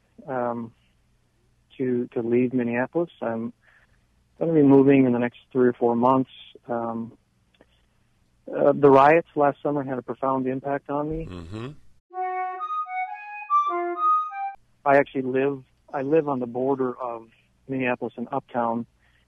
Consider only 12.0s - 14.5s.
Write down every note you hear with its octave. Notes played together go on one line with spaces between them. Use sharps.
F#4
D#6
F#5
G#5
D6
F4
D#6
G5